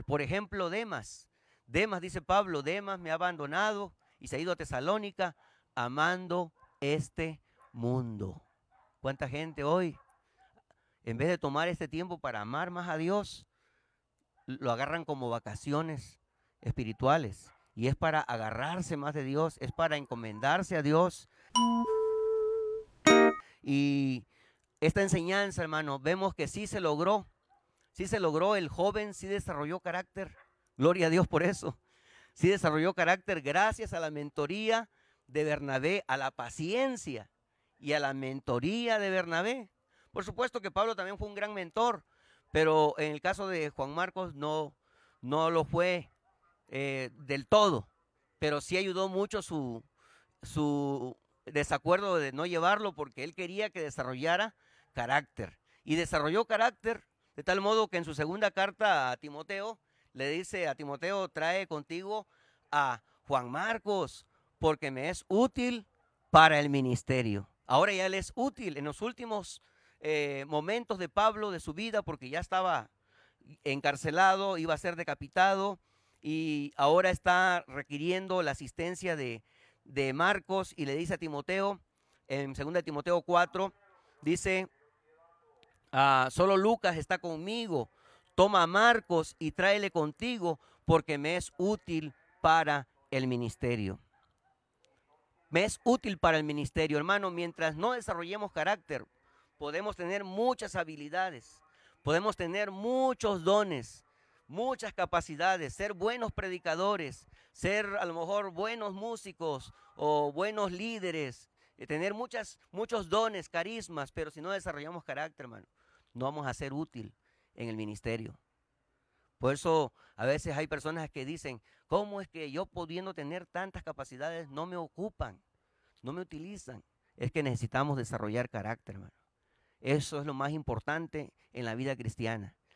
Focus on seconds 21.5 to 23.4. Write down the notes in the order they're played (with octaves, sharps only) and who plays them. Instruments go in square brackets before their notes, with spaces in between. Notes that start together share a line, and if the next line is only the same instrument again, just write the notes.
[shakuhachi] A#3 [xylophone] B5
[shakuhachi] A4
[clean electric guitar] A#3 D#4 [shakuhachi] G4 [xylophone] D#6 A#6 C#7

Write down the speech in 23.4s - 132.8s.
Y esta enseñanza, hermano, vemos que sí se logró, sí se logró, el joven sí desarrolló carácter, gloria a Dios por eso, sí desarrolló carácter gracias a la mentoría de Bernabé, a la paciencia y a la mentoría de Bernabé. Por supuesto que Pablo también fue un gran mentor, pero en el caso de Juan Marcos no, no lo fue eh, del todo pero sí ayudó mucho su, su desacuerdo de no llevarlo porque él quería que desarrollara carácter. Y desarrolló carácter de tal modo que en su segunda carta a Timoteo le dice a Timoteo, trae contigo a Juan Marcos porque me es útil para el ministerio. Ahora ya él es útil en los últimos eh, momentos de Pablo, de su vida, porque ya estaba encarcelado, iba a ser decapitado y ahora está requiriendo la asistencia de, Marcos y le dice a Timoteo, en 2 Timoteo 4, dice, ah, solo Lucas está conmigo, toma a Marcos y tráele contigo porque me es útil para el ministerio. Me es útil para el ministerio, hermano, mientras no desarrollemos carácter, podemos tener muchas habilidades, podemos tener muchos dones, muchas capacidades, ser buenos predicadores, ser a lo mejor buenos músicos o buenos líderes, eh, tener muchas, muchos dones, carismas, pero si no desarrollamos carácter, hermano, no vamos a ser útil en el ministerio. Por eso a veces hay personas que dicen, ¿cómo es que yo pudiendo tener tantas capacidades no me ocupan, no me utilizan? Es que necesitamos desarrollar carácter, hermano. Eso es lo más importante en la vida cristiana